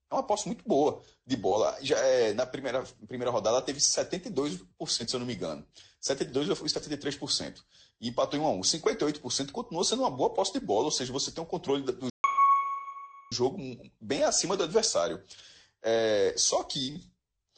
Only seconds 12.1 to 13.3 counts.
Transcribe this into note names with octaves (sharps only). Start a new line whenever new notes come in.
C#6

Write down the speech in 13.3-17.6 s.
jogo bem acima do adversário. É, só que